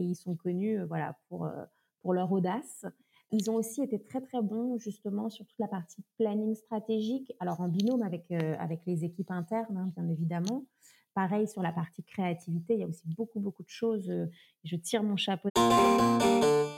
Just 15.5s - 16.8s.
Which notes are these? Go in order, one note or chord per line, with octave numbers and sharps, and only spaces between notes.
A#2 F4 A#4
C4 F4
G3 A#3
C4
A#2 C4
G3 A#3 D4
D3 D4